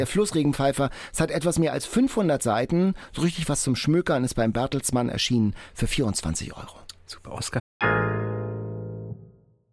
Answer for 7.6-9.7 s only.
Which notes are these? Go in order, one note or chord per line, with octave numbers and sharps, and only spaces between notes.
A1 G#3 A#3 F4 G#5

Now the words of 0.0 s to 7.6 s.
Der Flussregenpfeifer, es hat etwas mehr als 500 Seiten, so richtig was zum Schmökern, ist beim Bertelsmann erschienen für 24 Euro. Super. Oskar